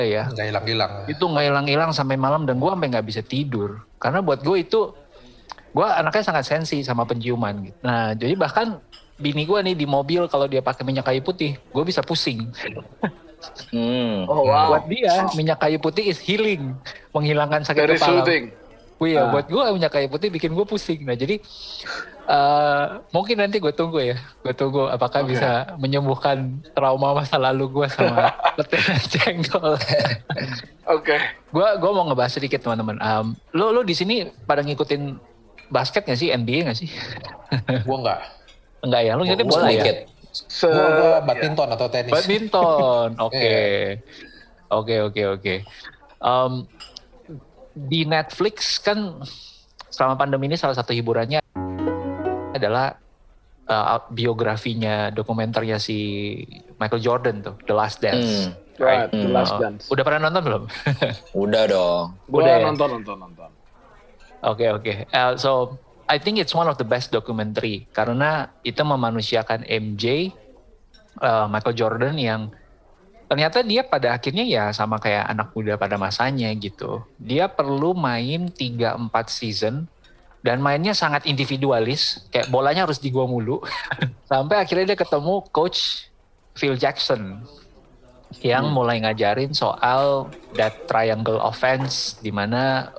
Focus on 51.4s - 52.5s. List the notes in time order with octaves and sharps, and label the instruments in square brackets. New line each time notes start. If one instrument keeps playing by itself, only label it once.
[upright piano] F#2
[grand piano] D#4
[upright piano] B4
[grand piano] C#4
[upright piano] D#4
[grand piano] F#4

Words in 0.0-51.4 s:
ya. Nggak hilang-hilang. Itu nggak hilang-hilang sampai malam dan gue sampai nggak bisa tidur. Karena buat gue itu, gue anaknya sangat sensi sama penciuman gitu. Nah jadi bahkan bini gue nih di mobil kalau dia pakai minyak kayu putih, gue bisa pusing. Hmm. Oh wow. Buat dia minyak kayu putih is healing, menghilangkan sakit Very kepala. Soothing. Oh iya, ah. buat gue minyak kayu putih bikin gue pusing. Nah jadi uh, mungkin nanti gue tunggu ya, gue tunggu apakah okay. bisa menyembuhkan trauma masa lalu gue sama petir cengkol. Oke. okay. Gue gue mau ngebahas sedikit teman-teman. Um, lo lo di sini pada ngikutin basket gak sih NBA gak sih? gue enggak. Enggak ya, lo ngikutin bola ya? Se gua badminton atau tenis. Badminton, oke. Okay. Oke oke oke. Di Netflix kan selama pandemi ini salah satu hiburannya